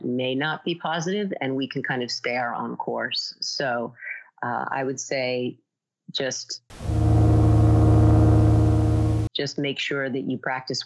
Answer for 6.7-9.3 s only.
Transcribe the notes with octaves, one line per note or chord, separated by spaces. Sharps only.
A1 D#2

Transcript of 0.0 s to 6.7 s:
may not be positive and we can kind of stay our own course so uh, i would say just